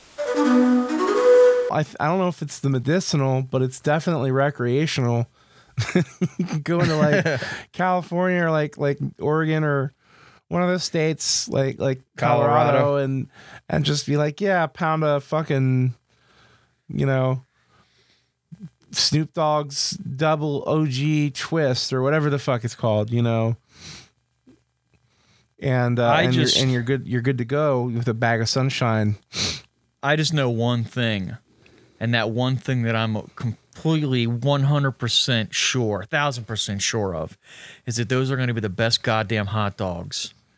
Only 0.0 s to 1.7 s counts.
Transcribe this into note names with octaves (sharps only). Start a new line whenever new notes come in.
D5
B4
D4
B3
D#4
F#4
G#4
B4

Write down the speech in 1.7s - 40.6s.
I I don't know if it's the medicinal, but it's definitely recreational. you can go into like California or like like Oregon or one of those states like like Colorado, Colorado. and and just be like, yeah, pound a fucking, you know, Snoop Dogg's double OG twist or whatever the fuck it's called, you know. And uh, I and, just- you're, and you're good. You're good to go with a bag of sunshine. I just know one thing, and that one thing that I'm completely 100% sure, 1000% sure of, is that those are going to be the best goddamn hot dogs